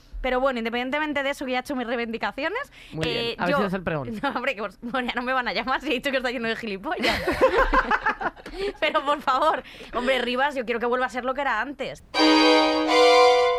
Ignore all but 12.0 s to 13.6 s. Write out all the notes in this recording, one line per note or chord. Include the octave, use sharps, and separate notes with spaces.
D#4 G#4 B4 C#5 G5
B4 F5 F#5 C6 D6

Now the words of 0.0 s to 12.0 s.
Pero bueno, independientemente de eso, que ya he hecho mis reivindicaciones, Muy bien. eh, A ver yo- si das el pregón. No, hombre, que por- bueno, ya no me van a llamar si he dicho que está lleno de gilipollas. Pero por favor, hombre, Rivas, yo quiero que vuelva a ser lo que era antes.